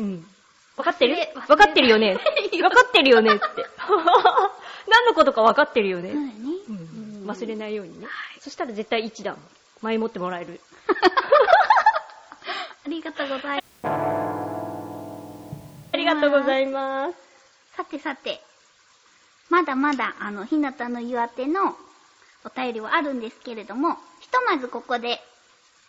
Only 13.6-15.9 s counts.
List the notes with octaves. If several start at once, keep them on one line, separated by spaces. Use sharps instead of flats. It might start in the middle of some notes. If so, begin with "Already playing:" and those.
G#2 B2 D3 E3 E4 F4